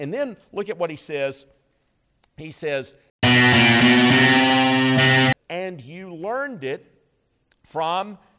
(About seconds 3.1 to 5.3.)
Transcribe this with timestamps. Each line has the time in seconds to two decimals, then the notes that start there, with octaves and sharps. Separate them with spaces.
3.24 B2
3.53 A#2
3.81 B2
4.11 C3
4.98 C3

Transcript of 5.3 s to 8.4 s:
And you learned it from